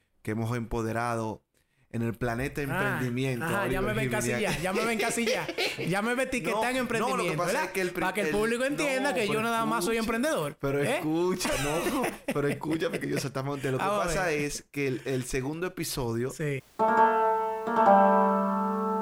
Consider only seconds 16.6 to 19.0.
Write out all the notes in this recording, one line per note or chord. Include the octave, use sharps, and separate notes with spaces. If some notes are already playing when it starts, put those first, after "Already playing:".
A3
A#3
A3
A#3
A3
G3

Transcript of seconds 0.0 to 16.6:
que hemos empoderado en el planeta ah, emprendimiento. ya me ven casilla, ya me ven casilla. Ya me etiquetado en emprendimiento. No, lo que pasa es que el Para que el, público entienda que yo nada más soy emprendedor. Pero ¿eh? escucha, no. pero escucha, porque yo exactamente. Lo que pasa es que el, segundo episodio